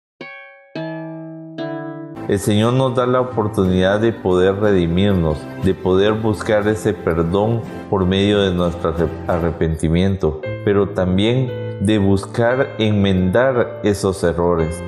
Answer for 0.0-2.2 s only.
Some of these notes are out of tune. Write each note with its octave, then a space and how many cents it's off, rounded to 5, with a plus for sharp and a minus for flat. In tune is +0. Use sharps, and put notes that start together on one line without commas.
C#5 +0 G5 +0
E3 -40 D5 +0 A5 -45
D3 +15 E4 +0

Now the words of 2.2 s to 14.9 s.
el Señor nos da la oportunidad de poder redimirnos, de poder buscar ese perdón por medio de nuestro arrepentimiento, pero también de buscar enmendar esos errores.